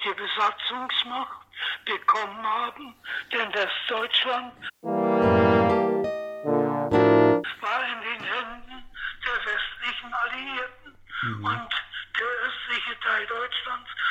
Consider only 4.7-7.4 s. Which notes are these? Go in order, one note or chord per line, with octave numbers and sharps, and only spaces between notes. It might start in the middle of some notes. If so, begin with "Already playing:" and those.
E3 G3 A#3
F#2 A2 B4
G4 A5
D#5
A#2 D3
A2 F3 D4 E4 F#4 A#4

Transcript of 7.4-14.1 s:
war in den Händen der westlichen Alliierten mhm. und der östliche Teil Deutschlands